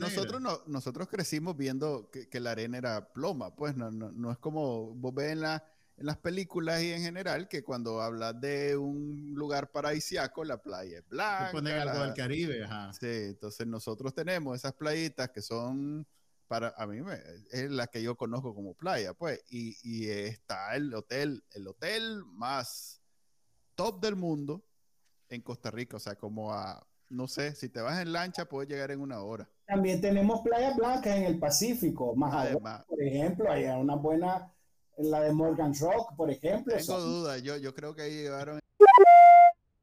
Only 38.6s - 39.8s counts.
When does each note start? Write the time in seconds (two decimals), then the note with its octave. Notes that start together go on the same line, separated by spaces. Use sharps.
38.80 G#4
38.87 G5
38.93 B5
38.99 G4
39.05 F5